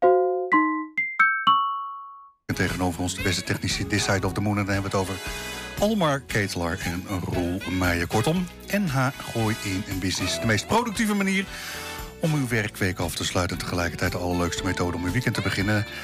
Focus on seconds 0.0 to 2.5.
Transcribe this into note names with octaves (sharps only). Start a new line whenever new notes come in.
F#4 C5 F5
D#4 C6 B6
C7
E6 G6 C#7
C#6 E6 F#7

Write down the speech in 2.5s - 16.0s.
En tegenover ons de beste technici This Side of the Moon. En dan hebben we het over Almar Ketelaar en Roel Meijer. Kortom, NH Gooi in een Business. De meest productieve manier om uw werkweek af te sluiten. En tegelijkertijd de allerleukste methode om uw weekend te beginnen.